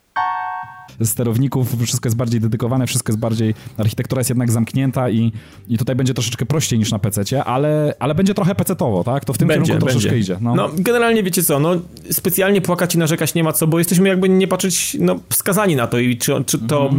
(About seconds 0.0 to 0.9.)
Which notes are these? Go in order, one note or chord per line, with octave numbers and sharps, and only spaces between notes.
F#5 A5 A#5 C#6 G6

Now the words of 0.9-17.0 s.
sterowników, wszystko jest bardziej dedykowane, wszystko jest bardziej, architektura jest jednak zamknięta i, i tutaj będzie troszeczkę prościej niż na PC-cie, ale, ale będzie trochę PC-towo, tak? To w tym kierunku troszeczkę idzie. No. No. generalnie wiecie co, no specjalnie płakać i narzekać nie ma co, bo jesteśmy jakby nie patrzeć, no skazani na to i czy, czy to Mhm.